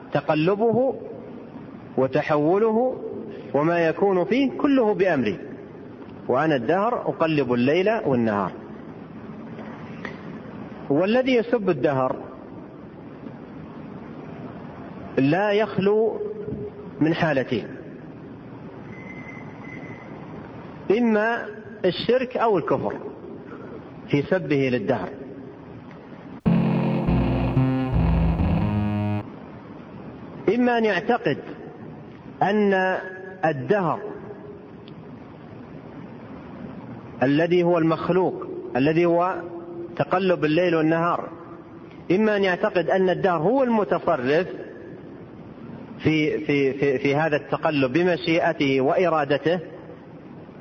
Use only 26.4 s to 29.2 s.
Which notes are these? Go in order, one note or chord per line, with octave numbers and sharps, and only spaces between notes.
C#3 F3 A3
B1 C3 F3
C3 C4
A#1 E2
D#1 E2 G2
G#2